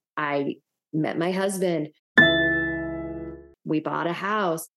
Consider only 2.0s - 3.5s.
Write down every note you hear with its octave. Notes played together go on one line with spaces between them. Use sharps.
C#2 E3 E5 A6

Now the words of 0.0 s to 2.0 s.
I met my husband.